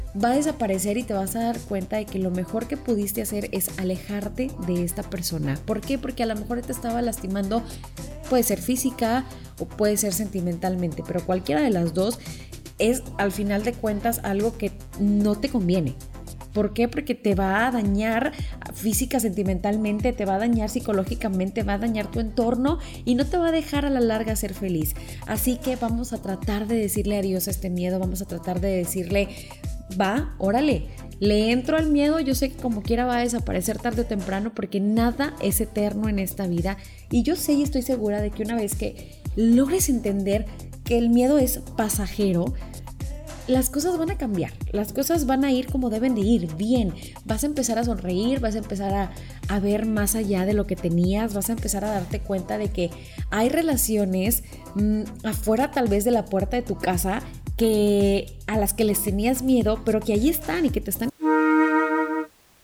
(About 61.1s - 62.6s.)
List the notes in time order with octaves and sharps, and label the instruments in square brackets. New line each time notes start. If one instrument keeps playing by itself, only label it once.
[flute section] D#4 A#4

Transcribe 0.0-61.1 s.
va a desaparecer y te vas a dar cuenta de que lo mejor que pudiste hacer es alejarte de esta persona. ¿Por qué? Porque a lo mejor te estaba lastimando, puede ser física o puede ser sentimentalmente, pero cualquiera de las dos es al final de cuentas algo que no te conviene. ¿Por qué? Porque te va a dañar física, sentimentalmente, te va a dañar psicológicamente, va a dañar tu entorno y no te va a dejar a la larga ser feliz. Así que vamos a tratar de decirle adiós a este miedo, vamos a tratar de decirle, va, órale, le entro al miedo, yo sé que como quiera va a desaparecer tarde o temprano porque nada es eterno en esta vida y yo sé y estoy segura de que una vez que logres entender que el miedo es pasajero, las cosas van a cambiar, las cosas van a ir como deben de ir, bien. Vas a empezar a sonreír, vas a empezar a, a, ver más allá de lo que tenías, vas a empezar a darte cuenta de que hay relaciones mm, afuera tal vez de la puerta de tu casa que a las que les tenías miedo, pero que ahí están y que te están